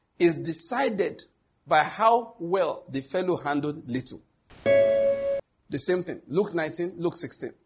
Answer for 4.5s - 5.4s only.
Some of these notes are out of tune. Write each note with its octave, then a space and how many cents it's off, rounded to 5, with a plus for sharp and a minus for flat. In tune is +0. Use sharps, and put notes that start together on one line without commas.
C#5 +0 E5 +0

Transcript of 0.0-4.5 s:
is decided by how well the fellow handled little.